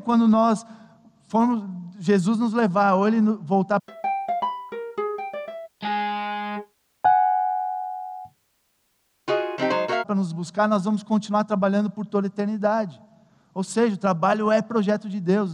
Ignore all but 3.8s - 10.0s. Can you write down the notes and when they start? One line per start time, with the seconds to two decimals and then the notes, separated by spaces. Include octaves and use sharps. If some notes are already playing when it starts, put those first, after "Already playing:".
3.88 E5
4.04 G5
4.28 F5
4.42 B5
4.72 A#4
4.98 G#4
5.18 G5
5.33 D5
5.48 E5
5.82 G#3 G#4
7.04 F#5 G#5
9.28 F4 F#4 G#4 D#5
9.58 F3 C4 D#4 G4
9.70 F#3 G#3 D#4 C5
9.88 A#3 F#4 A#4 D5 E5 F5